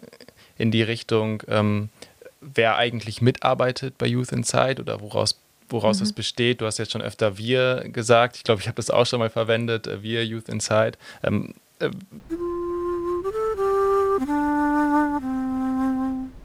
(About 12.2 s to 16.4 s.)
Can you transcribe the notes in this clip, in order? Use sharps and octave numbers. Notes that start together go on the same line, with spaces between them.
E4
F4
G4
A4
G4
C4
D4
C4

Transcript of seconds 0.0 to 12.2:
Äh, in die Richtung, ähm, wer eigentlich mitarbeitet bei Youth Inside oder woraus, woraus mhm. es besteht. Du hast jetzt schon öfter wir gesagt. Ich glaube, ich habe das auch schon mal verwendet, äh, wir Youth Inside. Ähm, äh,